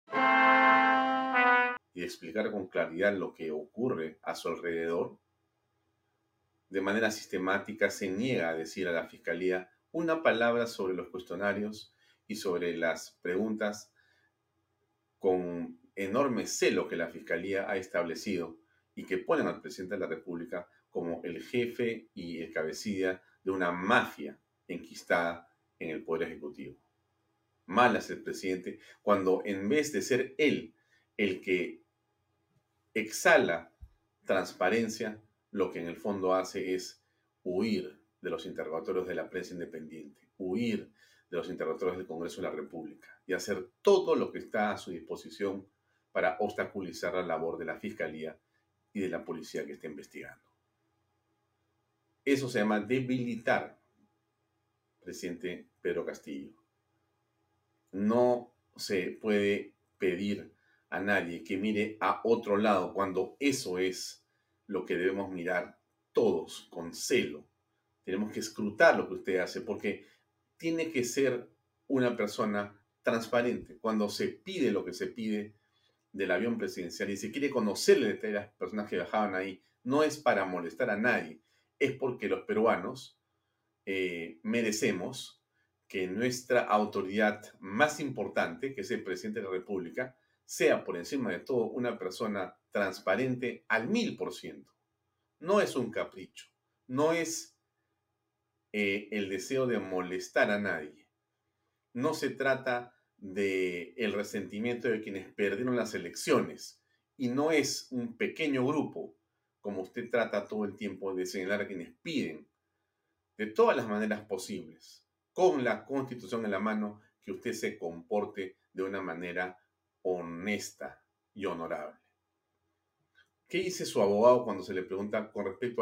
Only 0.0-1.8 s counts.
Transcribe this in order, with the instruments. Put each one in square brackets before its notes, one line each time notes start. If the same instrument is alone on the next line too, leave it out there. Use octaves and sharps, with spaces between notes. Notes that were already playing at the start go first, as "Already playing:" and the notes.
[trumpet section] A3 A#4 C5 [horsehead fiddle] C4 E5
[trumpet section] B3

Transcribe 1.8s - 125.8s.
y explicar con claridad lo que ocurre a su alrededor, de manera sistemática se niega a decir a la Fiscalía una palabra sobre los cuestionarios y sobre las preguntas con enorme celo que la Fiscalía ha establecido y que ponen al presidente de la República como el jefe y el cabecilla de una mafia enquistada en el Poder Ejecutivo. Malas el presidente cuando en vez de ser él el que exhala transparencia, lo que en el fondo hace es huir de los interrogatorios de la prensa independiente, huir de los interrogatorios del Congreso de la República y hacer todo lo que está a su disposición para obstaculizar la labor de la Fiscalía y de la policía que está investigando. Eso se llama debilitar, presidente Pedro Castillo. No se puede pedir a nadie que mire a otro lado cuando eso es lo que debemos mirar todos con celo. Tenemos que escrutar lo que usted hace porque tiene que ser una persona transparente. Cuando se pide lo que se pide del avión presidencial y se quiere conocerle de las personas que viajaban ahí, no es para molestar a nadie, es porque los peruanos eh, merecemos que nuestra autoridad más importante, que es el presidente de la República, sea por encima de todo una persona transparente al mil por ciento. No es un capricho, no es eh, el deseo de molestar a nadie. No se trata de el resentimiento de quienes perdieron las elecciones y no es un pequeño grupo, como usted trata todo el tiempo de señalar a quienes piden, de todas las maneras posibles, con la constitución en la mano, que usted se comporte de una manera honesta y honorable. ¿Qué dice su abogado cuando se le pregunta con respecto